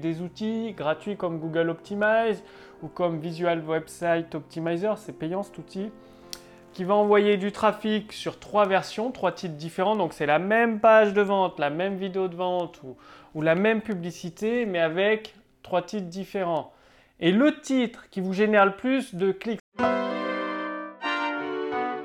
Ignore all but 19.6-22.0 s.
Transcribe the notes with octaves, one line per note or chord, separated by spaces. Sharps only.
G3 B3 C5 E5 C6
D#4 D5
D4 F4 A#4 G5 A#5
D3 F#4
B3 F#5